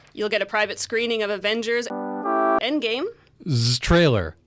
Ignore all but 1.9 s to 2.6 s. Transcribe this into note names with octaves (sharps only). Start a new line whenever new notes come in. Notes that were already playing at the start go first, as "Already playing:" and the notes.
Already playing: G3 B3 D4
A3 C#4 E4 G4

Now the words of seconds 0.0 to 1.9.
You'll get a private screening of Avengers